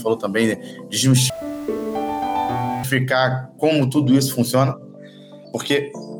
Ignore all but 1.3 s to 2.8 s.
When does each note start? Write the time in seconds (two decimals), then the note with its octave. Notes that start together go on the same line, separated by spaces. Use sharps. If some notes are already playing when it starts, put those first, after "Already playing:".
Already playing: E5
1.41 D4
1.68 A3
1.95 D4 G5
2.09 A5
2.22 B3 G5
2.35 A5
2.49 B2 G5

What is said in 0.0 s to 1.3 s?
falou também, né?